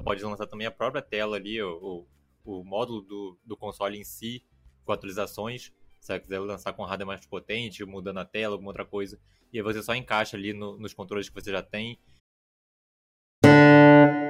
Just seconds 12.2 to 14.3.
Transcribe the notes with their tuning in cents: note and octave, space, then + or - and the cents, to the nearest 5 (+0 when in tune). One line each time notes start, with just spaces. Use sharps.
D3 -5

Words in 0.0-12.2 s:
Pode lançar também a própria tela ali, ou, ou o módulo do, do console em si, com atualizações. Se você quiser lançar com hardware mais potente, mudando a tela, alguma outra coisa. E aí você só encaixa ali no, nos controles que você já tem.